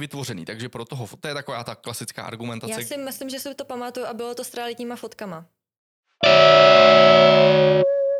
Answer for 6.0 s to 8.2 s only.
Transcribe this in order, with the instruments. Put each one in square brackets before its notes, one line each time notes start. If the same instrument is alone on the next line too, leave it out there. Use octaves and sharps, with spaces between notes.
[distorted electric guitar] F#4 D5 [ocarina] C#5 [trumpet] E5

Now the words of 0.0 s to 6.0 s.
vytvořené, takže pro toho, to je taková ta klasická argumentace. Já si myslím, že si to pamatuju a bylo to s realitníma fotkama.